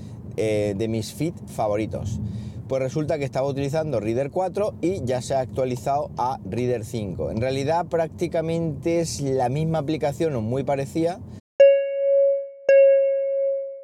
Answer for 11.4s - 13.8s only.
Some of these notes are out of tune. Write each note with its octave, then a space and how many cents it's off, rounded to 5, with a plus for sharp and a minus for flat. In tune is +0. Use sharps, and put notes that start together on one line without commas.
C#5 +0
C#5 -20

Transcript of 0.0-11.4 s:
eh, de mis feed favoritos. Pues resulta que estaba utilizando Reader 4 y ya se ha actualizado a Reader 5. En realidad prácticamente es la misma aplicación o muy parecida.